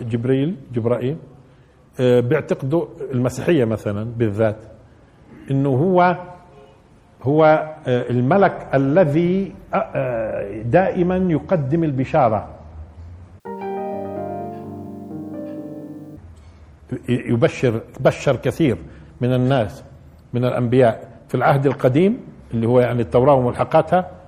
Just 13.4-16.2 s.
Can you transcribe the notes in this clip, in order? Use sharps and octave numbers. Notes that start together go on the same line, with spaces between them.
G3 A#4 A#5
G4 G5
A#3
D#5
G2 D5
D#5
D3 F4 F5
F4 F5
A3
G2
G2
D#3
C4 D5
D3
D3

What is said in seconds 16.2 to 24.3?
يبشر بشر كثير من الناس من الأنبياء. في العهد القديم اللي هو يعني التوراة وملحقاتها